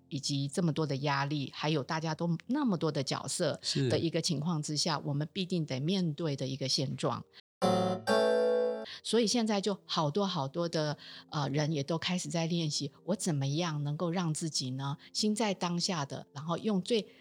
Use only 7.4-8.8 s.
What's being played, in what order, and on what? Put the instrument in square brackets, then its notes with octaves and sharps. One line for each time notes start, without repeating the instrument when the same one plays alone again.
[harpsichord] A1 F#3 C4
[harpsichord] A3 C#4 G5 [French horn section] B4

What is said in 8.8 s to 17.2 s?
所以现在就好多好多的呃人也都开始在练习，我怎么样能够让自己呢心在当下的，然后用最。